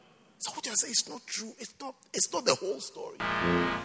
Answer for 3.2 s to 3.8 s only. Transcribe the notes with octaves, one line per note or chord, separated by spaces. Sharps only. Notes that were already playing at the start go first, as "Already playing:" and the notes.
Already playing: A#2 F3 G#3 E4
F2